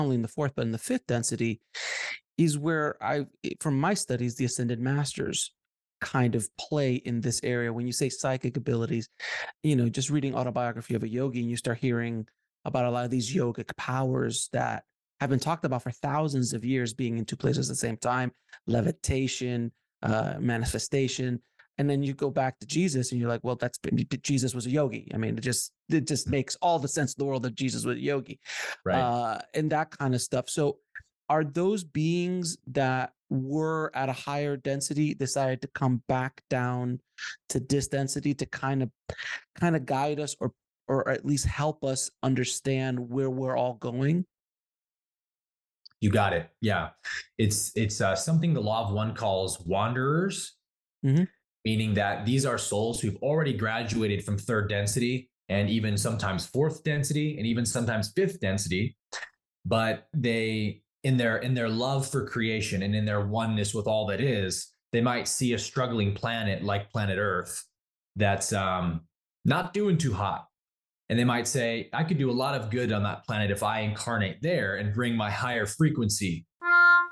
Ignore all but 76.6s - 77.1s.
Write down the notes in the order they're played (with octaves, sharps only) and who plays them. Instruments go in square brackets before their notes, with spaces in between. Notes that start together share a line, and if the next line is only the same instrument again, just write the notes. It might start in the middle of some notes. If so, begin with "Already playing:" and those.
[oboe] F4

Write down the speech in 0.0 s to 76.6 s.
only in the fourth but in the fifth density, is where I, from my studies, the ascended masters kind of play in this area. When you say psychic abilities, you know, just reading autobiography of a yogi, and you start hearing about a lot of these yogic powers that have been talked about for thousands of years, being in two places at the same time, levitation, uh, manifestation and then you go back to Jesus and you're like, well, that's Jesus was a yogi. I mean, it just it just mm-hmm. makes all the sense in the world that Jesus was a yogi, right? Uh, and that kind of stuff. So, are those beings that were at a higher density decided to come back down to this density to kind of kind of guide us or or at least help us understand where we're all going? You got it. Yeah, it's it's uh, something the law of one calls wanderers. Mm-hmm meaning that these are souls who've already graduated from third density and even sometimes fourth density and even sometimes fifth density but they in their in their love for creation and in their oneness with all that is they might see a struggling planet like planet earth that's um, not doing too hot and they might say i could do a lot of good on that planet if i incarnate there and bring my higher frequency